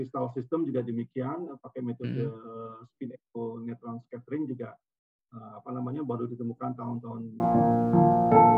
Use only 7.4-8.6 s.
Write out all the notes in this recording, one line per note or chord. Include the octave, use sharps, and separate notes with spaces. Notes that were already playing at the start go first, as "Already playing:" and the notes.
Already playing: A#2 F3
A#2
F3
A#2 A4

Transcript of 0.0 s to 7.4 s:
crystal system juga demikian pakai metode mm. spin echo neutron scattering juga uh, apa namanya baru ditemukan tahun-tahun